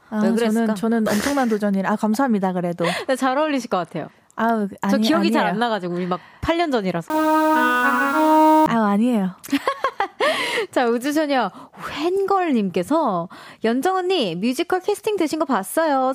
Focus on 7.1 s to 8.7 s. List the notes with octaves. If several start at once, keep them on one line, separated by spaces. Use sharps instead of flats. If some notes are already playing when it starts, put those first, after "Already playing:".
Already playing: D#4
B3
C#4
B3
C#4
D#4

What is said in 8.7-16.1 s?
아우, 아니에요. 자, 우주소녀 웬걸님께서 연정 언니 뮤지컬 캐스팅 되신 거 봤어요.